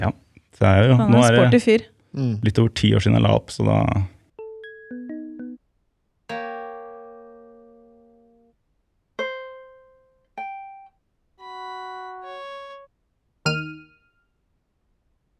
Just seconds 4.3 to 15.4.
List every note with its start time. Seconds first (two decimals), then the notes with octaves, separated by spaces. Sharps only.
4.39 A4
4.64 G#6
4.91 B3
5.09 D#4
5.39 B3
6.29 A#3 G4 C#5
9.19 C5
10.37 G5
11.40 F#4 B5
12.23 C#5
13.45 D#2 D#3 F6 D#7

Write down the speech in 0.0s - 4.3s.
Ja. Så det er jo, Han nå er en er det fyr. Mm. litt over ti år siden jeg la opp, så da,